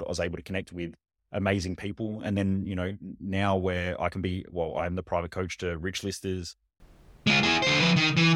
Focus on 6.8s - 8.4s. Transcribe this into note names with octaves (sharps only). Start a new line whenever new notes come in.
G#3 F4
E4 G#4
D3 C5
F3 B4
D#3
E3